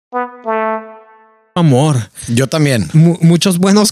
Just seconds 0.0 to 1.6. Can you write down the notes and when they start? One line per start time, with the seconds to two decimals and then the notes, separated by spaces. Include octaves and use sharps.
0.13 B3
0.46 A3